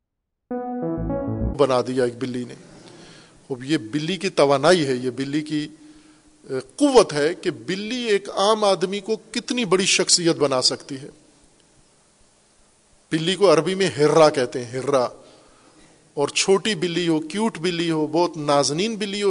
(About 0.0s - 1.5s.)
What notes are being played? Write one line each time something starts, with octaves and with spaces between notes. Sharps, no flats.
B3
E3
A1
C#4
A2
B1